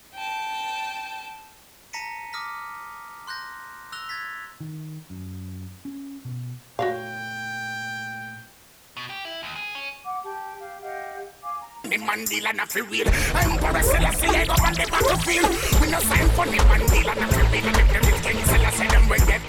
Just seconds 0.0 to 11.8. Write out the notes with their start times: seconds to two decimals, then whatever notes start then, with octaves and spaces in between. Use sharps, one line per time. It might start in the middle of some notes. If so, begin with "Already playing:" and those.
0.15 G5 A5
1.93 A5 A#5 A#6 B6 C#7 D#7
2.33 D6 D#6 F6 A#6 B6
3.27 C6 F#6 G6 A#6
3.92 E6 F#6 A#6 F7 G7
4.09 F#6 G#6 A6 B6
4.60 D#3
5.10 F#2
5.85 C#4
6.25 B2
6.79 A#2 A3 F#4 C#5 F5 G5
8.97 B2
9.10 G4
9.25 E4
9.43 D#2
9.56 G#4
9.75 C#4
10.04 F#5 D6
10.23 G4 A5
10.59 G4 F5
10.82 G4 D#5 F5 F#5
11.42 F5 G#5 D6
11.61 A#5